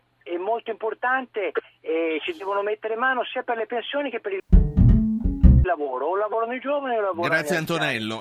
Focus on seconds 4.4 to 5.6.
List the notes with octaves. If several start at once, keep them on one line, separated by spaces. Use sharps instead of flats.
D3 D#3
C2 A#2
A3
C#4
C2 A#2